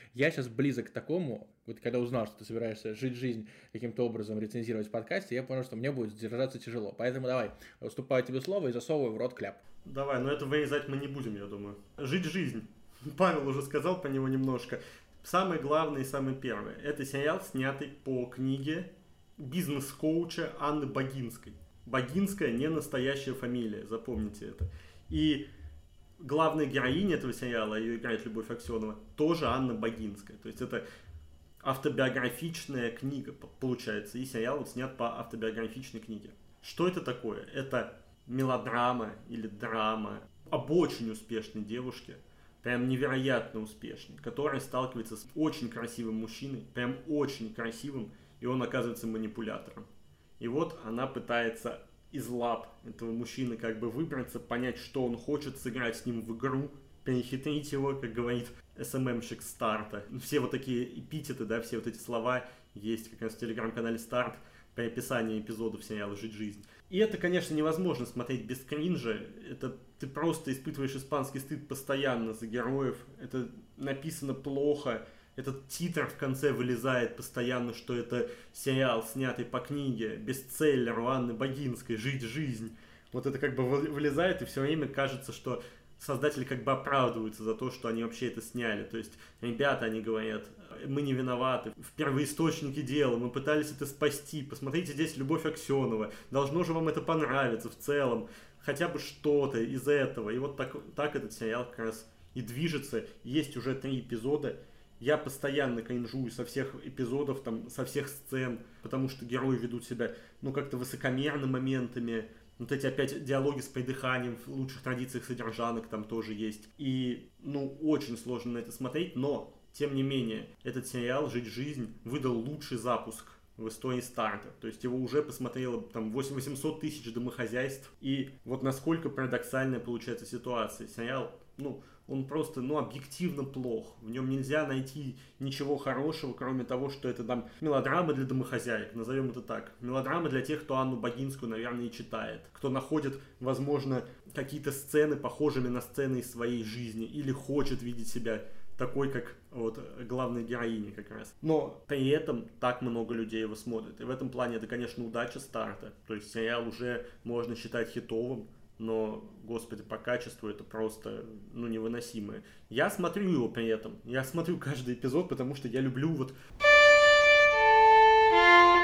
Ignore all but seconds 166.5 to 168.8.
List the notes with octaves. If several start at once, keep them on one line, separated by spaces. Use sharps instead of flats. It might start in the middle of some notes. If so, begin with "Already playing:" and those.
D5
A4
F4